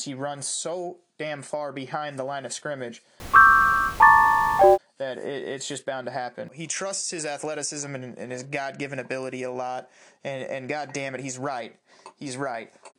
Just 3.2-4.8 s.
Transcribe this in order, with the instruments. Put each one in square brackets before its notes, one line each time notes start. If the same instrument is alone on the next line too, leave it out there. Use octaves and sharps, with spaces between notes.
[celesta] C#6 D6 E6 G6
A5 A#5 C#6 D6 A6
F#4 D5 G5